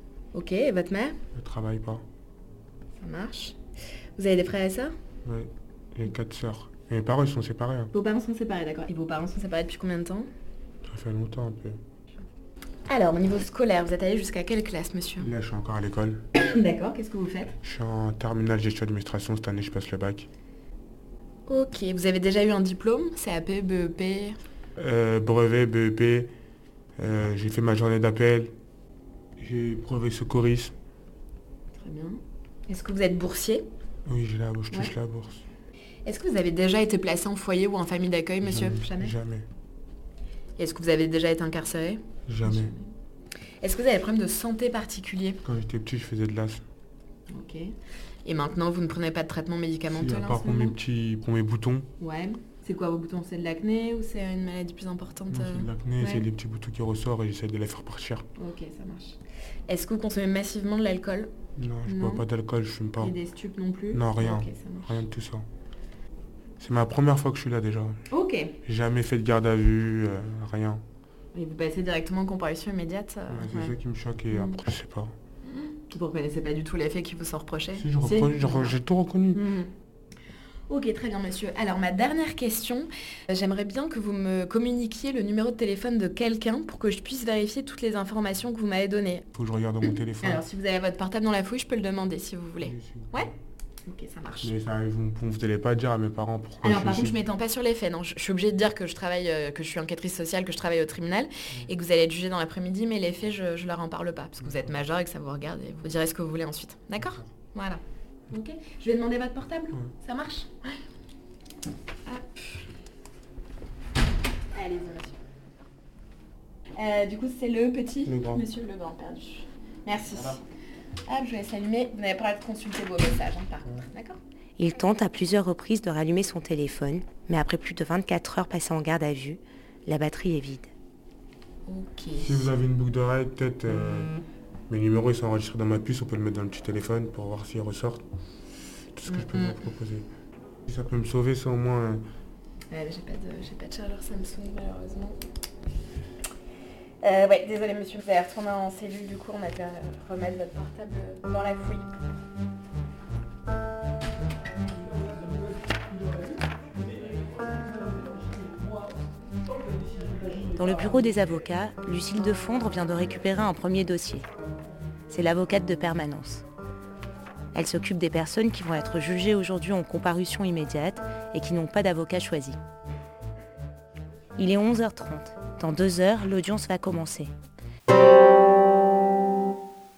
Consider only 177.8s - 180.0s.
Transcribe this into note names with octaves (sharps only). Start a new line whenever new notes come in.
F#3 G3 C4